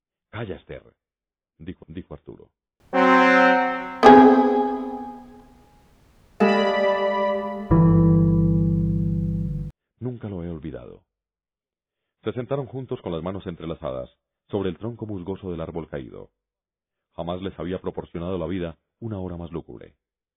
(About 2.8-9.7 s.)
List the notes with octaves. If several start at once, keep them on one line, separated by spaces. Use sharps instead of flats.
F#3 C4
B3 C4 G#4
G#3 G4 A4 D5 F5 B5
G1 E3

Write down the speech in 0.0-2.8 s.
Calla, Esther, dijo, dijo Arturo.